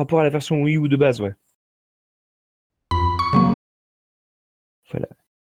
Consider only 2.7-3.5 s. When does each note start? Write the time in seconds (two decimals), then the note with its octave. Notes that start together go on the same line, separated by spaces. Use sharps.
2.91 F2 B5
3.19 C#6
3.33 C#3 F#3 A#3